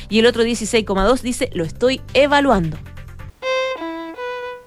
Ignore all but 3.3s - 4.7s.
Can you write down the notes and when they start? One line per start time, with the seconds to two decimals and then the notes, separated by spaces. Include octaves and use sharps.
3.43 C5
3.78 E4
4.17 B4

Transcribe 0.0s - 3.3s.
Y el otro 16,2% dice, lo estoy evaluando.